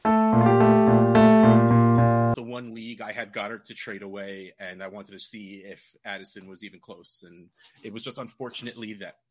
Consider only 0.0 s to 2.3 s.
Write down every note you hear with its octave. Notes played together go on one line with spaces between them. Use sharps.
A3 A4
A#2
F4
G4
A3
A#2
A3
A#2
A#2
A#2